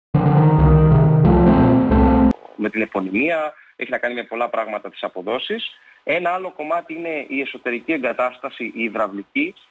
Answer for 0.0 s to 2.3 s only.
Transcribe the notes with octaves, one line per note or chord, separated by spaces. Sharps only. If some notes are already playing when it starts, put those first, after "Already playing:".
D3 F3
D3
D#3
C2 D#3
C3
C2 F3 A3
A3 C4
A#2
C2 A3 C4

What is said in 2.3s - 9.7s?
με την επωνυμία, έχει να κάνει με πολλά πράγματα της αποδόσης. Ένα άλλο κομμάτι είναι η εσωτερική εγκατάσταση, η υδραυλική,